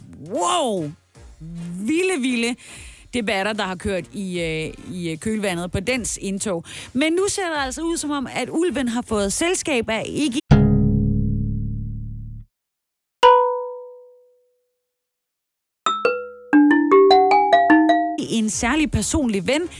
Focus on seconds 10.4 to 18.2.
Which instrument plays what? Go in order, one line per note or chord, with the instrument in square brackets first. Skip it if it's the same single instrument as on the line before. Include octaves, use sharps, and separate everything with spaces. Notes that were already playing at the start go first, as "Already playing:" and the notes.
[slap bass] D1 C#3 G#3
[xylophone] B4 A#5 B5
[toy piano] E6
B4
D4
E4
G4
F#5
G#5
F5
D#4
F5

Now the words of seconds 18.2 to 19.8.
en særlig personlig ven,